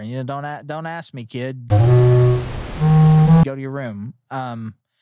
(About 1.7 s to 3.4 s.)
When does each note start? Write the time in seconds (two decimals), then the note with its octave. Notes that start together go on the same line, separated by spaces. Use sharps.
1.71 G#2
1.78 A#2
1.86 B2
2.79 D#3
3.27 E3